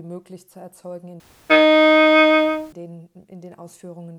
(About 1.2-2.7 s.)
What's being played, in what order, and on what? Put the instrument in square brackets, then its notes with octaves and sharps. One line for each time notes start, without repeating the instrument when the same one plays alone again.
[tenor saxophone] D#4